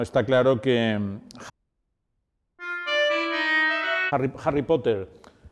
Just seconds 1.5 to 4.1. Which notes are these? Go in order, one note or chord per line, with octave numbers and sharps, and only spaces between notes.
F4
D5
E4
D#4
E5
F#4